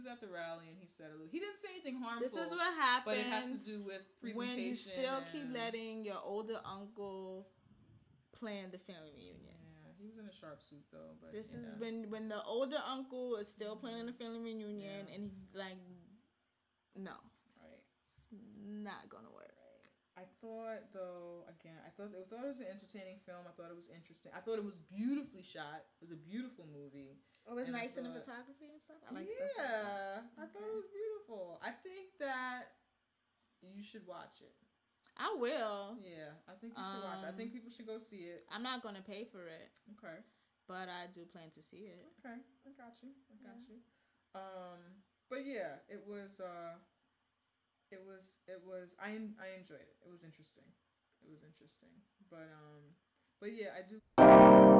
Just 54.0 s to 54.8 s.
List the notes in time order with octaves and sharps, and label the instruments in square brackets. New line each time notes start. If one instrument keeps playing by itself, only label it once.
[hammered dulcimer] C3 D#3 G3 A#3 G5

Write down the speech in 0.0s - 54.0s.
was at the rally and he said a little. He didn't say anything harmful. This is what happens but it has to do with presentation. when you still keep letting your older uncle plan the family reunion. Yeah, he was in a sharp suit though. But This is when when the older uncle is still mm-hmm. planning the family reunion Yeah. and he's like, no, right. not gonna work. I thought though again, I thought I thought it was an entertaining film. I thought it was interesting. I thought it was beautifully shot. It was a beautiful movie. Oh, it's And I nice in the thought- photography and stuff. I like stuff. like that. yeah, I thought it was beautiful. I think that you should watch it. I will. Yeah, I think you should watch it. I Um, think people should go see it. I'm not gonna pay for it, Okay. but I do plan to see it. Okay, I got you. I got you. Um, but yeah, it was. uh It was. It was. I I enjoyed it. It was interesting. It was interesting. But um, but yeah, I do